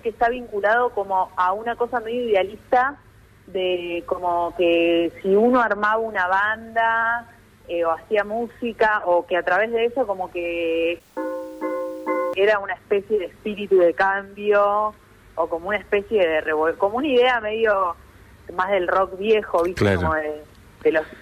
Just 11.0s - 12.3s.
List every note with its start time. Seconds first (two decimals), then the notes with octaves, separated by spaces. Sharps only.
11.17 D#4 F#4 C5
11.61 D#4 F#4 C5
12.07 D#4 F#4 C5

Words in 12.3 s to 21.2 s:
era una especie de espíritu de cambio o como una especie de como una idea medio más del rock viejo, ¿viste? Claro. Como de, de los